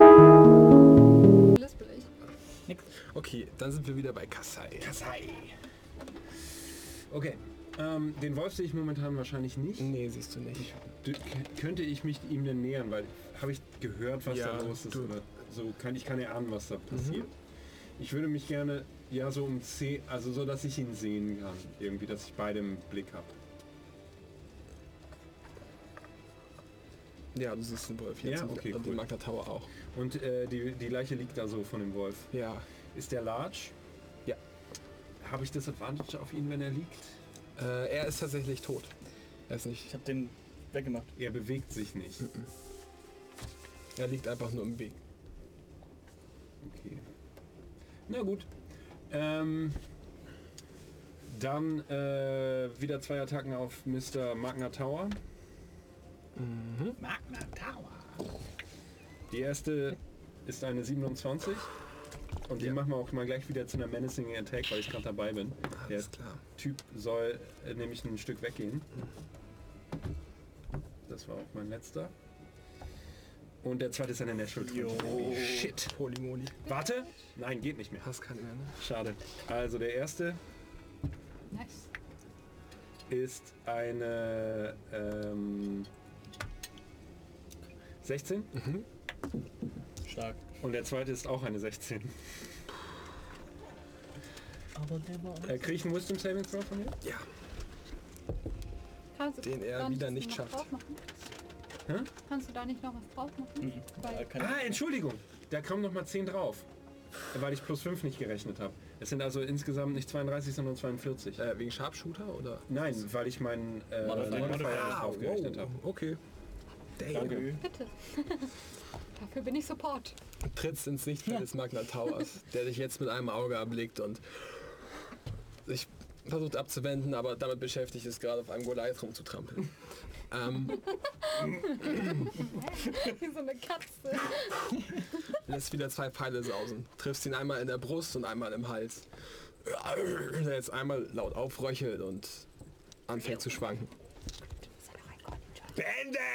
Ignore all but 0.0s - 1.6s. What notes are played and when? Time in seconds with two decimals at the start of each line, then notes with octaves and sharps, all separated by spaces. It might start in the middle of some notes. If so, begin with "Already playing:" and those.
Already playing: D#4 E4 G#4
0.18 D#3
0.44 A#3
0.71 C#4
0.97 A#2
1.24 G3